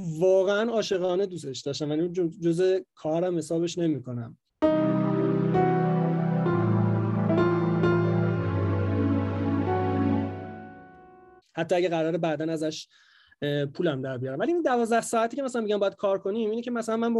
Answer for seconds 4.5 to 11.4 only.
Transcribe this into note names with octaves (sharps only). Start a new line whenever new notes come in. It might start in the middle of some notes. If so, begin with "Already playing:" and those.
C3 E3 G3 D#4
F#4
A2 E3 G3 F4
E4
F4
F4
G2 E3 A3 C#4
F#4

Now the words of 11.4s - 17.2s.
حتی اگه قراره بعدا ازش پولم در بیارم. ولی این 12 ساعتی که مثلا میگم باید کار کنیم اینه که مثلا من به